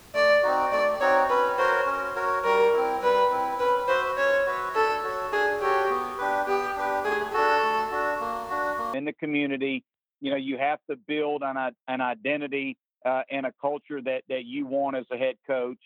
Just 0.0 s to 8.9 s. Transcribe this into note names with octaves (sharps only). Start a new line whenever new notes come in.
A3 D5
C4 D#4 F#4
A3 D5
C4 D#4 F#4 C#5
C#4 B4
F#4 A#4 C5 C#5
C#4
F#4 A#4 C#5
G3 A#4
C4 E4
G3 B4
C4 E4
C#4 B4
F#4 B4 C5 E5
C#4 C#5
F#4 B4 E5
D4 A4
F#4 A4 C#5
D4 G#4
F#4 G4 A4 C#5
B3
D4 G4 B4
B3 G4
D4 G4 B4
A3 G#4
D4 F#4 A4
A3
D4 F#4
A#3
D4 F#4
A#3